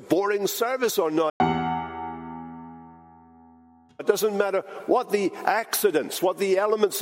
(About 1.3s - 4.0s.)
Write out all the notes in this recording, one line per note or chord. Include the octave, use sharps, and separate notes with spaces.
E2 G4 F#5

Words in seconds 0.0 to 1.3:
boring service or not.